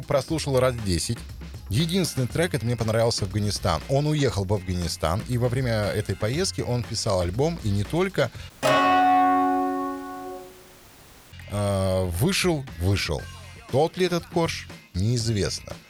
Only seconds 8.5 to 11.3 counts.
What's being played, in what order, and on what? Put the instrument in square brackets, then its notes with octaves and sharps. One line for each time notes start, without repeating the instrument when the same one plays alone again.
[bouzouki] C#4 D#4 F#4